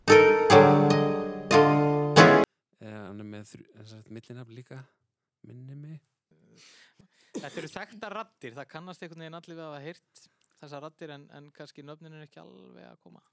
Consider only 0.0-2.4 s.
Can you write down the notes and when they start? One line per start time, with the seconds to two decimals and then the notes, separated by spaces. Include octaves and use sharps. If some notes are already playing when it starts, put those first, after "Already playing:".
0.08 D#4 A4 A#4
0.50 D3 F#3 G3 G#4
0.90 D#5
1.51 D3 F4 D#5
2.16 G#3 B3 C#4 E4 F4 G#4